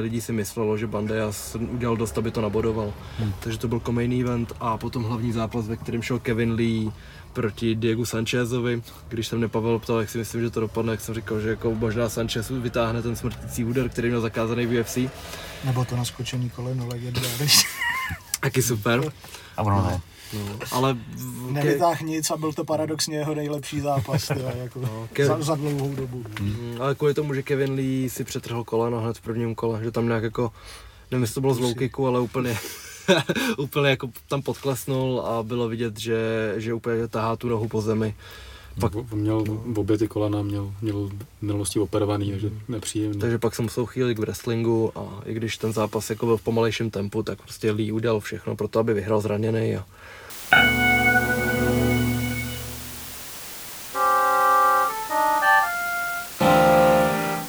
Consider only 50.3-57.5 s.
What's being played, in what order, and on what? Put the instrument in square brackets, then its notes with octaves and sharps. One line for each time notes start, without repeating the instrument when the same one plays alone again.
[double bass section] D2 A#2 B3 [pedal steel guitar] F#5
[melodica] C#4 G4 C5
A4
D4 D#4 D#5
D5 G5 A5
F5
[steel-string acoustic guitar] D2 [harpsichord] E3 C4 [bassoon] F3 [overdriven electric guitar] G3 A#4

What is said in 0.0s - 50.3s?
lidí si myslelo, že Bandejas udělal dost, aby to nabodoval. Hmm. Takže to byl main event a potom hlavní zápas, ve kterém šel Kevin Lee proti Diego Sanchezovi. Když jsem mě Pavel ptal, jak si myslím, že to dopadne, jak jsem říkal, že jako možná Sanchez vytáhne ten smrtící úder, který měl zakázaný v UFC. nebo to naskočený koleno legendární. Taky super. A ono ne. No, ale v- Nevytáhl nic a byl to paradoxně jeho nejlepší zápas, tyjo, jako No, ke- za, za dlouhou dobu. Mm, ale kvůli tomu, že Kevin Lee si přetrhl koleno hned v prvním kole, že tam nějak jako, nevím, jestli to bylo z low kicku, ale úplně, úplně jako tam podklesnul a bylo vidět, že, že úplně tahá tu nohu po zemi. Pak on měl v obě ty kolena, měl, měl v minulosti operovaný, takže nepříjemný. Takže pak se musel chýlit k wrestlingu a i když ten zápas jako byl v pomalejším tempu, tak prostě Lee udělal všechno pro to, aby vyhrál zraněný a